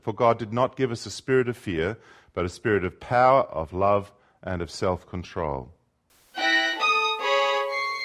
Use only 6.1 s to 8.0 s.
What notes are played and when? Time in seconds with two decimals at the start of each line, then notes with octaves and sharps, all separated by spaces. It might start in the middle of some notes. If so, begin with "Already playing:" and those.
6.37 E4 G5 F#6 A#6 B6
6.76 A4 D#6
7.21 G#4 C#5 B5 D#6
7.70 C#6 C7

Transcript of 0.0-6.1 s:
For God did not give us a spirit of fear, but a spirit of power, of love, and of self control.